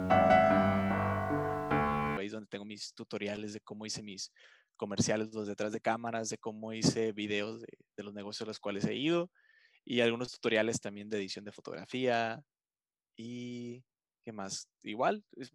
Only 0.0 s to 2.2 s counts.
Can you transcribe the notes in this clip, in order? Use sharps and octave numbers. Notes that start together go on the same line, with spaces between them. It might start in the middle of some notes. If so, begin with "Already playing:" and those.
Already playing: F#2
G#1 E5 F#5
E5 F#5
G2
G1
D3
D2